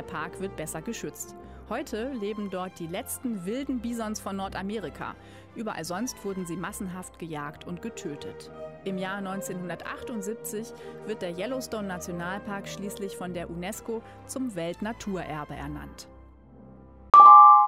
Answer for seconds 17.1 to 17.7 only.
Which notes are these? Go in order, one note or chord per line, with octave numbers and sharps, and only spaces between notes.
D6
G#5
C6